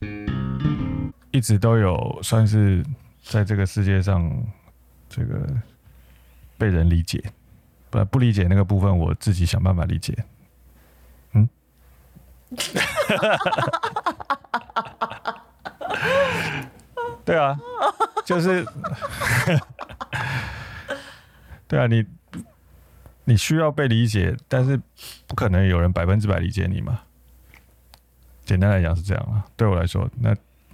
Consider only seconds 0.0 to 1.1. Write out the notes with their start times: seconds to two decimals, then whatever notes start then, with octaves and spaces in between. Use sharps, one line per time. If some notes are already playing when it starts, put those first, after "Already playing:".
0.02 G#2
0.27 C2
0.64 D3 G3 G#3 A#3
0.78 D#1 G2 C4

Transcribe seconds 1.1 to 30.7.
一直都有算是在这个世界上这个被人理解，不不理解那个部分，我自己想办法理解。哈哈哈哈哈！对啊，就是，对啊，你你需要被理解，但是不可能有人百分之百理解你嘛。简单来讲是这样啊。对我来说，那